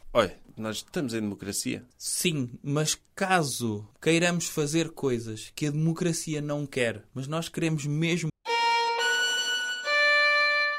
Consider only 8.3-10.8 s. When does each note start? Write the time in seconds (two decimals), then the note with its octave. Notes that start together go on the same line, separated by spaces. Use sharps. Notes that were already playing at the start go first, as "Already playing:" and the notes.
8.46 A#4
9.00 F#6
9.85 D5